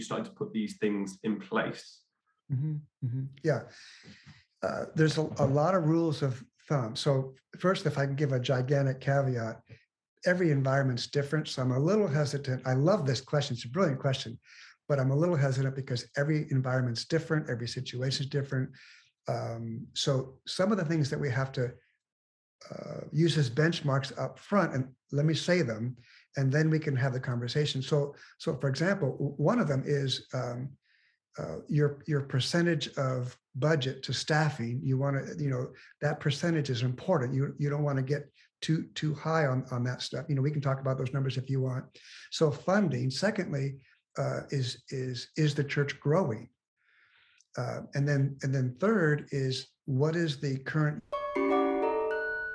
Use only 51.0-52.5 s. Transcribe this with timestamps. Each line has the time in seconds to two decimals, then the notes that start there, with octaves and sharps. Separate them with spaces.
51.13 D5 C#6
51.35 C#4 F4 G4 B5 C7 C#7
51.49 E4 G4 D5 F#5 D6
51.82 A4 D#5 A#5
52.11 F#6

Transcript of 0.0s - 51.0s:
starting to put these things in place? Mm-hmm, mm-hmm. yeah. Uh, there's a, a lot of rules of thumb. So first if i can give a gigantic caveat every environment's different. So i'm a little hesitant. I love this question. It's a brilliant question but I'm a little hesitant because every environment's different, every situation's different. Um, so some of the things that we have to uh, use as benchmarks up front, and let me say them, and then we can have the conversation. So, so for example, one of them is um, uh, your your percentage of budget to staffing. You want to, you know, that percentage is important. You you don't want to get too too high on on that stuff. You know, we can talk about those numbers if you want. So funding. Secondly, uh, is is is the church growing? Uh, and then and then third is what is the current